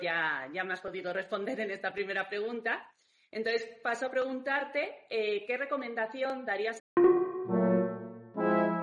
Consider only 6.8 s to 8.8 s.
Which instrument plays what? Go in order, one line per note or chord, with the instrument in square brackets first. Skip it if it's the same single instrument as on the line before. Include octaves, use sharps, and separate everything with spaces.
[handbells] F4
F#4
[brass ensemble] A#2 F#3 A3
F3 G#3 C4 E4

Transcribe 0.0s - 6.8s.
ya, ya me has podido responder en esta primera pregunta. Entonces, paso a preguntarte eh, qué recomendación darías